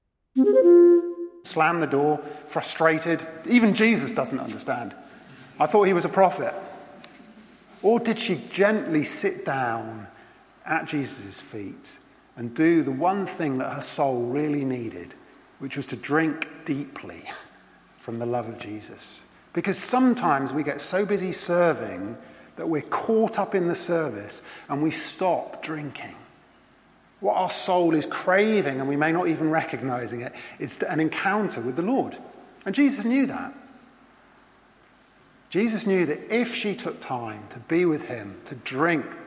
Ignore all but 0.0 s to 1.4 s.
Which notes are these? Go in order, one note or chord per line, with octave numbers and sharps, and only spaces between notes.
C4
G#4
C5
F4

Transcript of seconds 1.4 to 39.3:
slam the door, frustrated? Even Jesus doesn't understand. I thought he was a prophet. Or did she gently sit down at Jesus' feet and do the one thing that her soul really needed, which was to drink deeply from the love of Jesus. Because sometimes we get so busy serving that we're caught up in the service and we stop drinking. What our soul is craving, and we may not even recognizing it, is an encounter with the Lord. And Jesus knew that. Jesus knew that if she took time to be with him, to drink